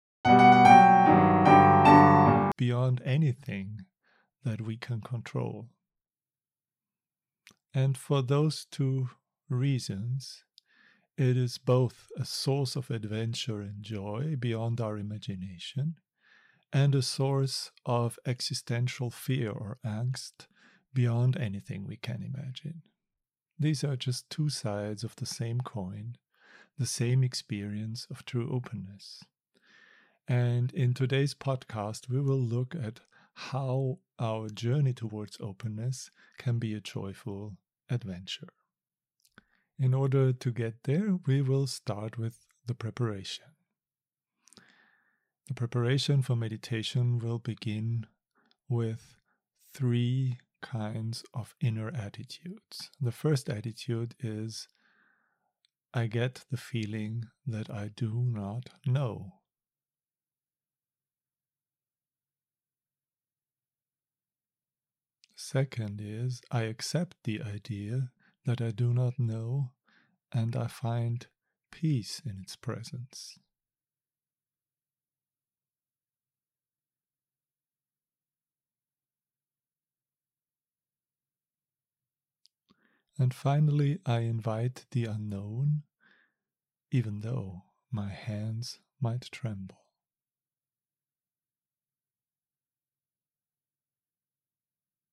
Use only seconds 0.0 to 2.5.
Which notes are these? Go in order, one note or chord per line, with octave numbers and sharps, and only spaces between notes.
B2 G3 F#5
F#5
F#5
A#2 F#3 G5
G2 D#3 F#3
G2 D3 F#3 G5
G2 D3 F#3 A5
A#2 G3